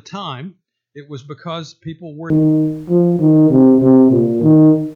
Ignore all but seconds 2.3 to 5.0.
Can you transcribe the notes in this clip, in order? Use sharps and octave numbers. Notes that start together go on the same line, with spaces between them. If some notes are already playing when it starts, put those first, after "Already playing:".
Already playing: D#3
F3
D#3
C3
C3
A#2
D#3